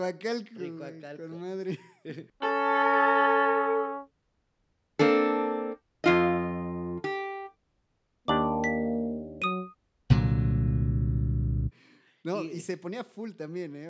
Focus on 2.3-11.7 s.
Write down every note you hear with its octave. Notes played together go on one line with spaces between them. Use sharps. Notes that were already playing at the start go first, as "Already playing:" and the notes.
C#4 A4
A#3 C4 D4 A4
F2 F4 D#5
G4
D#2 A#3 D4 G4 D6 F#7
B6
F#3 D#6 D#7
C2 A#2 D3 F#3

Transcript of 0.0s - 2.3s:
Acalco. Rico Acalco. Con madre.